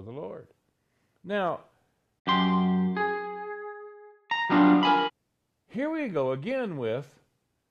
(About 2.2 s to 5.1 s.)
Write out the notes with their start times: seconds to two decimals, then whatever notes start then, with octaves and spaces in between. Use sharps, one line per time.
2.27 F#2 G4 C6
2.97 G#4
4.31 A#5
4.50 F#3 G3 B3 D4 F4
4.83 A#4 G#5 B5